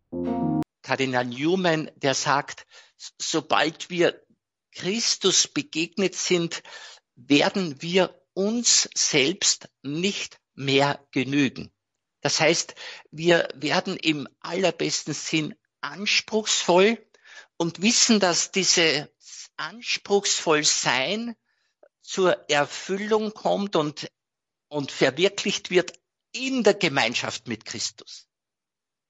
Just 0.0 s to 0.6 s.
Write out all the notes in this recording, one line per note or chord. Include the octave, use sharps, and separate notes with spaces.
F2
A#3
D#3